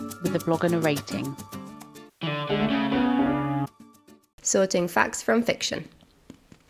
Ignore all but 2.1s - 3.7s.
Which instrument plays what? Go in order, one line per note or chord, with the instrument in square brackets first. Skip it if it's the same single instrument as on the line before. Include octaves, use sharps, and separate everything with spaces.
[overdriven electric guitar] E3
D3
[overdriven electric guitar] D3 [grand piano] G#3
[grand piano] A3
[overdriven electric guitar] C#3
[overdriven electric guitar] C#3 [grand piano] B3
[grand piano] C#4
D4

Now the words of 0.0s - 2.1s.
with a blog and a rating.